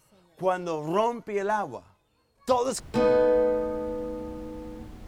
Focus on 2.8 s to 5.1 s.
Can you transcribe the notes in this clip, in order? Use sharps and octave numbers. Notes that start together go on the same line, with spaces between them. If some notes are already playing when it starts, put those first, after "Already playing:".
A3 B3 D#4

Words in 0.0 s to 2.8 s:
Cuando rompe el agua, todos